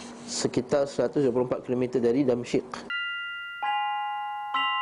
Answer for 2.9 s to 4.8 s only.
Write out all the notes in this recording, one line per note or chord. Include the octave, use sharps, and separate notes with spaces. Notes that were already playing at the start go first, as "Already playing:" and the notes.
Already playing: F6 B6 F7
G#5 C6 G#6 B6 F7
C6 E6 B6 F7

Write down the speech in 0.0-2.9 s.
sekitar 124 km dari Damsyik